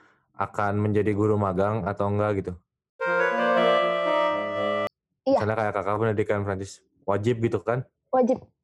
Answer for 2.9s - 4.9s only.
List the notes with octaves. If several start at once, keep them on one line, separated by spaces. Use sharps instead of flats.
A#4 C5
F3
B4 C#5
A#3
C5 D5
F3 D5 E5
F3
D#4
G#2
G#2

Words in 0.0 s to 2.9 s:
akan menjadi guru magang atau enggak gitu?